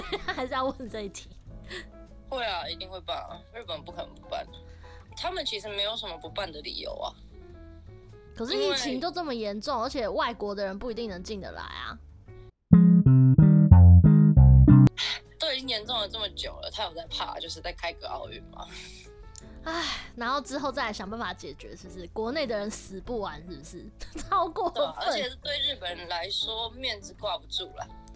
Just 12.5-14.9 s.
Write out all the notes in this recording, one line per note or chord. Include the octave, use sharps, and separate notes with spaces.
F3 G#3
C3
D#3 G3
F2
D#3 G#3
C2
C3 G3 D4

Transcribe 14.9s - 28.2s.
都已经严重了这么久了，他有在怕，就是在开个奥运吗？唉，然后之后再来想办法解决，是不是？国内的人死不完，是不是？超过分，而且是对日本人来说面子挂不住了。